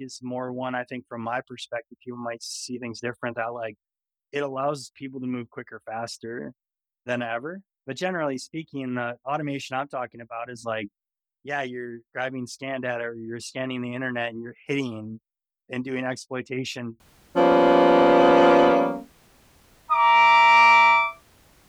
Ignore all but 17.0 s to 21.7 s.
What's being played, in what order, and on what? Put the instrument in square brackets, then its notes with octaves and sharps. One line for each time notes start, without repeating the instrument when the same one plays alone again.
[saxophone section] F3 G3 A#3 B3 C#4
[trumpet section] E5 D6 [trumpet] A#5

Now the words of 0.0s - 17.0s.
is more one, I think, from my perspective, people might see things different that like it allows people to move quicker, faster than ever. But generally speaking, the automation I'm talking about is like, yeah, you're grabbing scan data or you're scanning the internet and you're hitting and doing exploitation